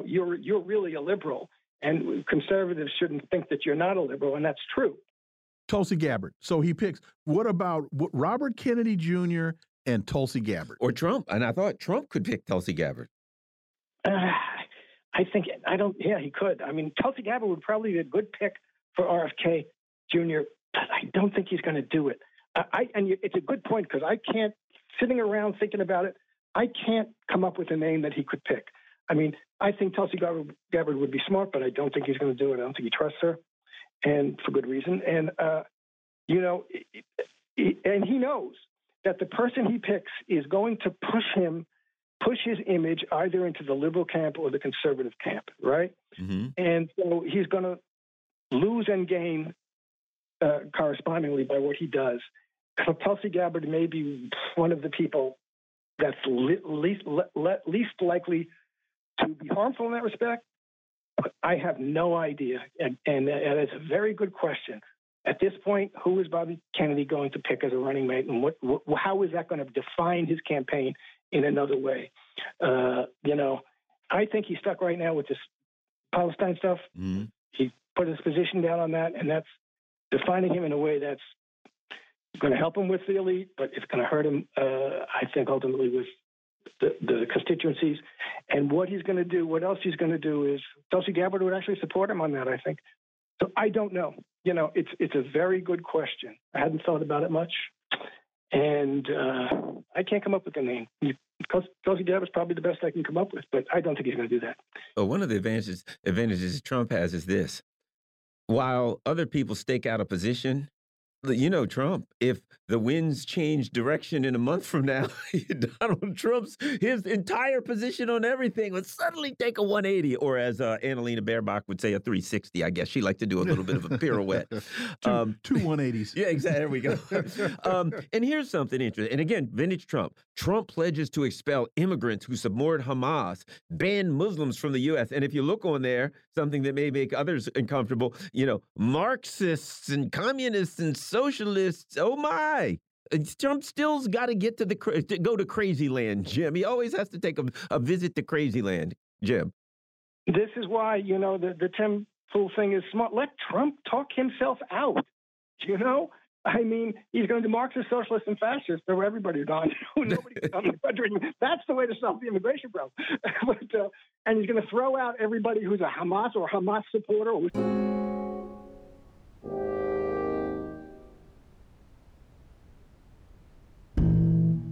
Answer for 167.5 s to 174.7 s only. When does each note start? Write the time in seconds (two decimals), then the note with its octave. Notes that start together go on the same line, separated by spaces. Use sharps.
167.54 G#3 C4 C#4 E4 F#4
169.44 G#1 D#2 G4
173.97 A#2 E3